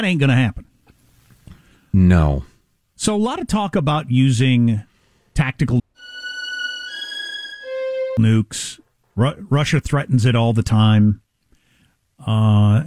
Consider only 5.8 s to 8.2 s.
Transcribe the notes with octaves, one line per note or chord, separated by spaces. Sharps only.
F#6
G#6
C5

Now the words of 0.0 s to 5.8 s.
ain't going to happen. No. So a lot of talk about using tactical